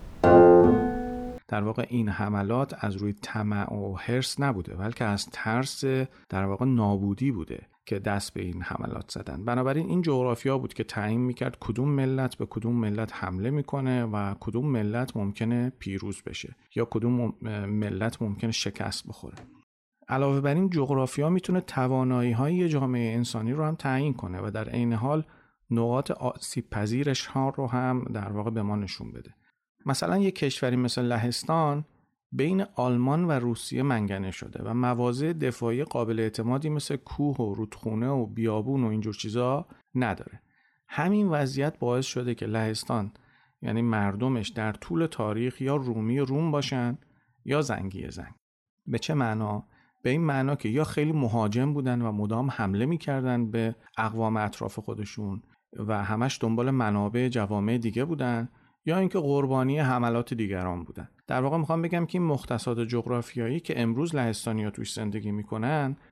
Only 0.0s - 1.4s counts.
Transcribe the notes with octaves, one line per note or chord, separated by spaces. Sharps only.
F2
B3